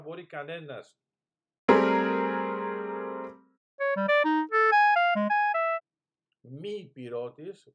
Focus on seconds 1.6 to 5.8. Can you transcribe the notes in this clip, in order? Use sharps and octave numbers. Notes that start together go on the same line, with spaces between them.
G3 A3 C4 G#4 A#4
C#5
G3
D5
D#4
A4
G#5
F5
G#3
G#5
E5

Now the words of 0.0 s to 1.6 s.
μπορεί κανένας